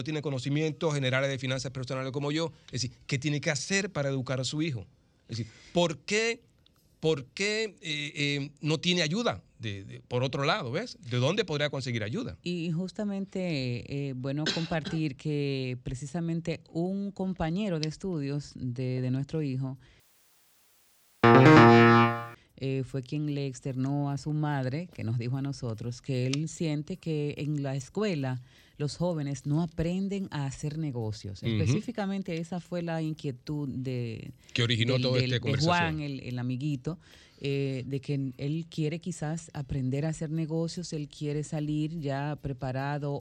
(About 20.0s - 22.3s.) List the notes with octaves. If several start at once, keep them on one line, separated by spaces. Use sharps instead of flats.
A#2
C3
D#3
A#2